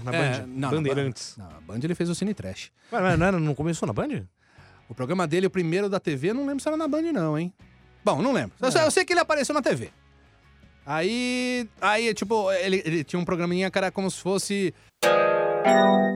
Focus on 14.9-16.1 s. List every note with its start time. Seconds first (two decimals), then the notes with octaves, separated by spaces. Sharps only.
15.03 D#3 F3 G#3 B4 D5
15.65 G3 B3 E5 G5 A#6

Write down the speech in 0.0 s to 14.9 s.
Na É, Band. não, na Bandeirantes. Band. Ele fez o Cine Trash. Mas, mas não, era- não começou na Band? O programa dele, o primeiro da TV, eu não lembro se era na Band, não, hein? Bom, não lembro. Eu, sei- É. eu sei que ele apareceu na TV. Aí, aí tipo, ele, ele tinha um programinha que era como se fosse